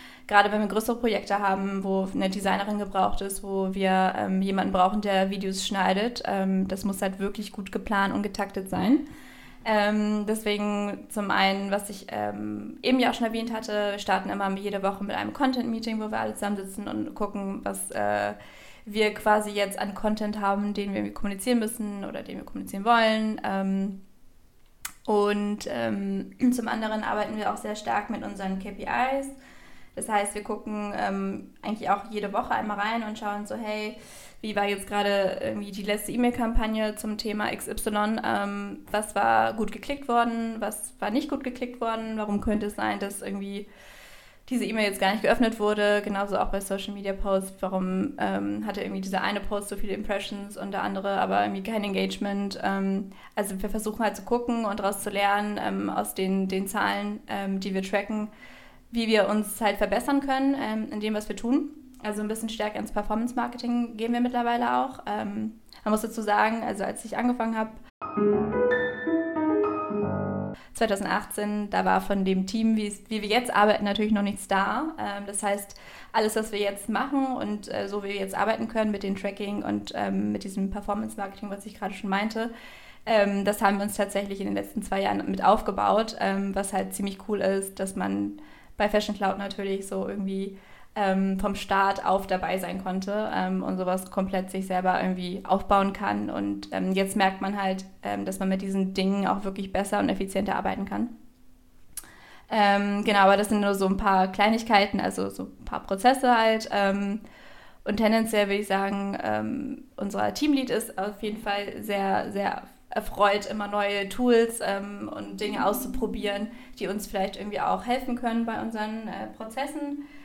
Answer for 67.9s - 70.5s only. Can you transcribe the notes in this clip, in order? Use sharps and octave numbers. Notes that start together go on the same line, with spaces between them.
D#6
G#3
D2
B4
A6
E4
D#4
G#4
D#6
G#3
G1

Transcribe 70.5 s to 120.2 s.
2018, da war von dem Team, wie, wir jetzt arbeiten, natürlich noch nichts da. Ähm, das heißt, alles, was wir jetzt machen und äh, so wie wir jetzt arbeiten können mit dem Tracking und ähm, mit diesem Performance-Marketing, was ich gerade schon meinte, ähm, das haben wir uns tatsächlich in den letzten zwei Jahren mit aufgebaut, ähm, was halt ziemlich cool ist, dass man bei Fashion Cloud natürlich so irgendwie ähm, vom Start auf dabei sein konnte ähm, und sowas komplett sich selber irgendwie aufbauen kann. Und ähm, jetzt merkt man halt, ähm, dass man mit diesen Dingen auch wirklich besser und effizienter arbeiten kann. Ähm, genau, aber das sind nur so ein paar Kleinigkeiten, also so ein paar Prozesse halt. Ähm, und tendenziell würde ich sagen, unser Teamlead ist auf jeden Fall sehr, sehr erfreut, immer neue Tools und Dinge auszuprobieren, die uns vielleicht irgendwie auch helfen können bei unseren äh, Prozessen.